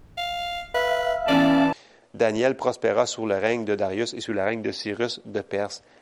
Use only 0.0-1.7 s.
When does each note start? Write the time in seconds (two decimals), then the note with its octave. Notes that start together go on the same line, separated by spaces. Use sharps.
0.17 F5
0.74 B4 E5 F5
1.28 E3 B3 C#4 D5 A5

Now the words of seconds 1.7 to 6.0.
Daniel prospéra sous le règne de Darius et sous le règne de Cyrus de Perse